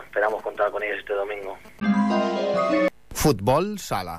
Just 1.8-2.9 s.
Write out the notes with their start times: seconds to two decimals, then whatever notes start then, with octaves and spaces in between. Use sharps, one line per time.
1.81 G3 G#3 C4 F5
1.94 B5 C6
2.10 F4 A#4 D#5 E5 F#5 G5
2.35 G#4 C5 D5
2.54 F#3 E5 C#6 D#6 C7
2.69 D#4 E4 C#5 A6 C#7